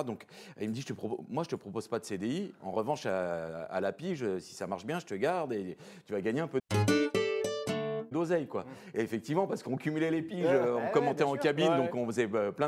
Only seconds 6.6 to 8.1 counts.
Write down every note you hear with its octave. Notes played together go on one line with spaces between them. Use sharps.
G#2 G#4
D4 D#4 A4
G4 A4 D5 A5
D5
D3 A3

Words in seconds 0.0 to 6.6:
Donc il me dit, je te moi je te propose pas de CDI, en revanche à, la pige, si ça marche bien, je te garde et tu vas gagner un peu